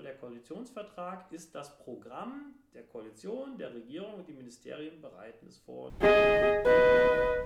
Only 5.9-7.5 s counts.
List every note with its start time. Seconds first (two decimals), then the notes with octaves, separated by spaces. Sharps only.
6.01 G#4 D#5
6.65 B4 D#5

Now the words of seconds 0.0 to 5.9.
der Koalitionsvertrag ist das Programm der Koalition, der Regierung und die Ministerien bereiten es vor